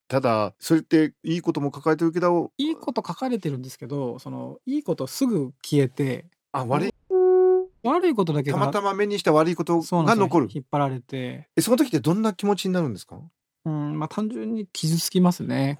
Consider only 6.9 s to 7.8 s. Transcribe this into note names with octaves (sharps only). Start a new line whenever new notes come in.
F#4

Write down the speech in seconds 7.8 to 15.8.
悪いことだけがたまたま目にした悪いことそうなんですよ。が残る。引っ張られて、えその時ってどんな気持ちになるんですか？うんまあ、単純に傷つきますね。